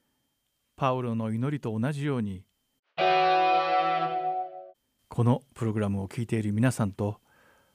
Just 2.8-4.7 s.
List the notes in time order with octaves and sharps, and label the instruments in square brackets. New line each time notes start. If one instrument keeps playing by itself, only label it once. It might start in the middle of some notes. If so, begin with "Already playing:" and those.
[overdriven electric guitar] E3 [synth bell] F#4 C#5 E5 [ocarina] F#5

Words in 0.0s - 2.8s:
パウロの祈りと同じように